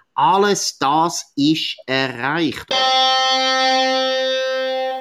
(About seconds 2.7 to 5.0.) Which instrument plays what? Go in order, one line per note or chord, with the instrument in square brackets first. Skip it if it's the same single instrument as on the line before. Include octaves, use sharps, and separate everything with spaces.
[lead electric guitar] C5 G5